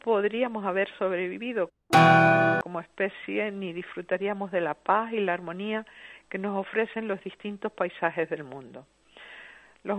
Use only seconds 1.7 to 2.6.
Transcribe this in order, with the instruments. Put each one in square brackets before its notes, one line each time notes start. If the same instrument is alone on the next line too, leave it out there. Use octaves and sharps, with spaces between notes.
[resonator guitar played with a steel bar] B2 G5 [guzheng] E3 G3 [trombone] E4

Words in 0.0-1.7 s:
podríamos haber sobrevivido